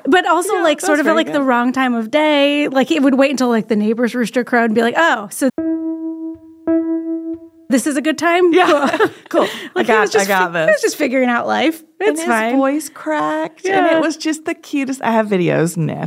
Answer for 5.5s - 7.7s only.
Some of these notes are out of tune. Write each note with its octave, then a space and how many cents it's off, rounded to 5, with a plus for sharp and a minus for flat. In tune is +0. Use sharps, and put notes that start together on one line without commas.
E4 -35
E4 -15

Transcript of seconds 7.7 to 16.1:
this is a good time." Yeah. cool. like I he was got, just I got fi- He was just figuring out life. And It's his fine. voice cracked, and Yeah. it was just the cutest. I have videos naturally.